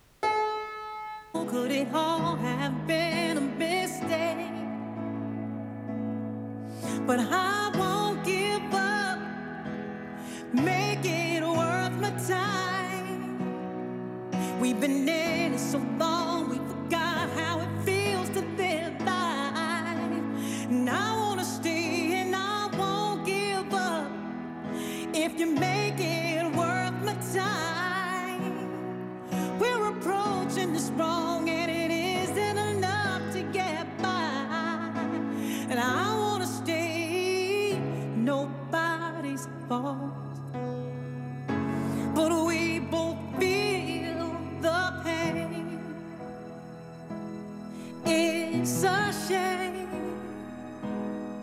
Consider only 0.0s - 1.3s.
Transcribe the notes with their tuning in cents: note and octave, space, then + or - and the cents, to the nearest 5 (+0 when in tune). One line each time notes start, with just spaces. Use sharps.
A4 -45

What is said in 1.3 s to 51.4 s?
Could it all have been a mistake? But I won't give up. Make it worth my time. We've been in it so long, we forgot how it feels to live life. And I wanna stay and I won't give up. If you make But we both feel the pain. It's a shame.